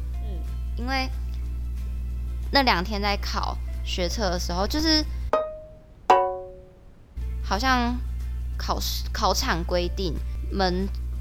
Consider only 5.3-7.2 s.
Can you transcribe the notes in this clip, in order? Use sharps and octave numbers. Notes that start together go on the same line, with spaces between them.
D#5
F#4 C#5 B5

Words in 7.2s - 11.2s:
好像考试考场规定门